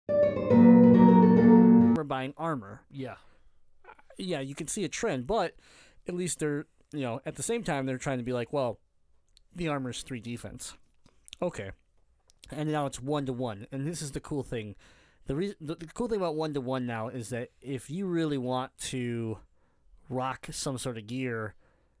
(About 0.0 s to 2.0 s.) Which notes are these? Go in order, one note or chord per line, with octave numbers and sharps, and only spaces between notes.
D5
C#5
C5
A#2 F#3 A#3 B4
B4
A#2 F#3 A#3 A#4
A#4
A4
A#2 F#3 A#3 A4
A#2